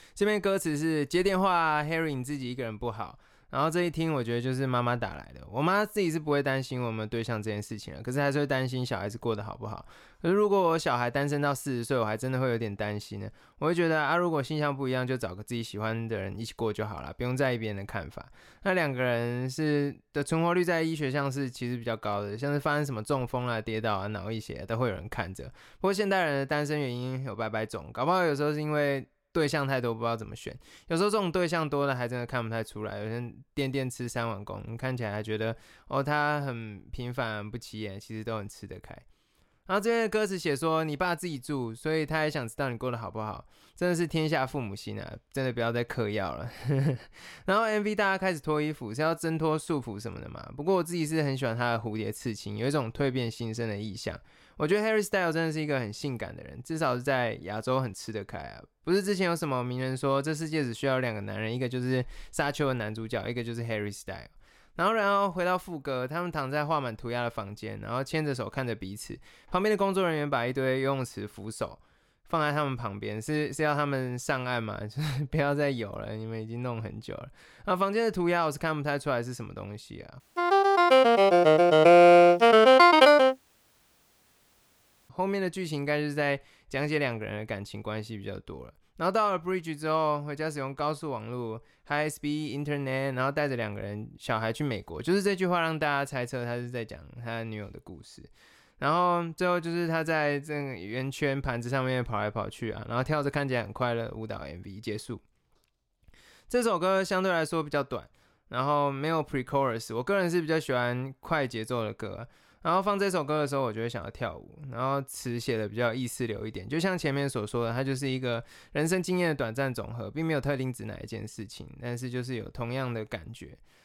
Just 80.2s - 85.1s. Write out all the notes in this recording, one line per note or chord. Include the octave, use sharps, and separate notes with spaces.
F4
G4
G4
F4
C4
A#3
G3
F3
D#3
F3
D#3
F3
A#3
A3
C4
F4
D#4
C4
D4
C4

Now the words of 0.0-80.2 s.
这边歌词是接电话，Harry 你自己一个人不好。然后这一听，我觉得就是妈妈打来的。我妈自己是不会担心我们对象这件事情了，可是还是会担心小孩子过得好不好。可是如果我小孩单身到四十岁，我还真的会有点担心呢。我会觉得啊，如果性向不一样，就找个自己喜欢的人一起过就好了，不用在意别人的看法。那两个人是的存活率在医学上是其实比较高的，像是发生什么中风啊、跌倒啊、脑溢血都会有人看着。不过现代人的单身原因有百百种，搞不好有时候是因为。对象太多，不知道怎么选。有时候这种对象多了，还真的看不太出来。有人垫垫吃三碗公，你看起来还觉得哦，他很平凡不起眼，其实都很吃得开。然后这边的歌词写说，你爸自己住，所以他也想知道你过得好不好。真的是天下父母心啊！真的不要再嗑药了。然后 MV 大家开始脱衣服，是要挣脱束缚什么的嘛？不过我自己是很喜欢他的蝴蝶刺青，有一种蜕变新生的意象。我觉得 Harry Style 真的是一个很性感的人，至少是在亚洲很吃得开啊。不是之前有什么名人说，这世界只需要两个男人，一个就是沙丘的男主角，一个就是 Harry Style。然后，然后回到副歌，他们躺在画满涂鸦的房间，然后牵着手看着彼此。旁边的工作人员把一堆游泳池扶手放在他们旁边，是是要他们上岸嘛？就是不要再游了，你们已经弄很久了。那房间的涂鸦我是看不太出来是什么东西啊。